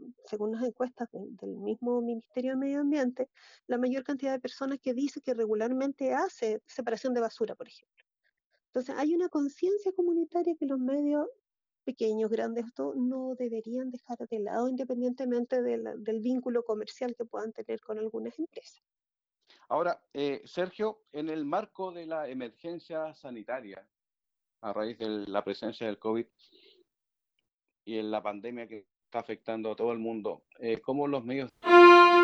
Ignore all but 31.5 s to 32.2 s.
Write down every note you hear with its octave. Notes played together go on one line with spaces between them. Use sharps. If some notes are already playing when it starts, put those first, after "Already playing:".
F4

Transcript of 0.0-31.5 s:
según las encuestas del mismo Ministerio de Medio Ambiente, la mayor cantidad de personas que dice que regularmente hace separación de basura, por ejemplo. Entonces, hay una conciencia comunitaria que los medios pequeños, grandes, no deberían dejar de lado independientemente del vínculo comercial que puedan tener con algunas empresas. Ahora, eh, Sergio, en el marco de la emergencia sanitaria, a raíz de la presencia del COVID y en la pandemia que está afectando a todo el mundo, eh, ¿cómo los medios